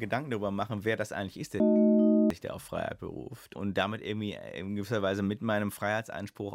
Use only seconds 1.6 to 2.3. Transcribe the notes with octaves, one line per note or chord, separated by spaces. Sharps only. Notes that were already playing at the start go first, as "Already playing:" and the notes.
Already playing: A3 D#4 F#4 D#5
A3
D#4